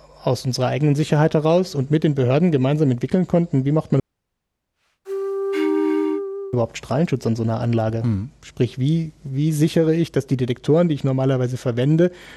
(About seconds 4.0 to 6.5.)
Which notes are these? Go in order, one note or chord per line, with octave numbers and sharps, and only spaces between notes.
G4
D#4